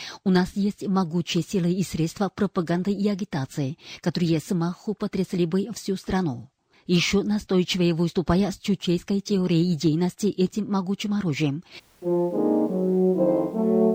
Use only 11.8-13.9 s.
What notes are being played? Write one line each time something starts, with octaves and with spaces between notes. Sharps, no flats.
F3
D3 G#3 A#3 C4 D#4
F#3
F2 D#3 E4 C5
F#3 A3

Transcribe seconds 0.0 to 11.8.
У нас есть могучие силы и средства пропаганды и агитации, которые смаху потрясли бы всю страну. Еще настойчивее выступая с чучейской теорией идейности этим могучим оружием,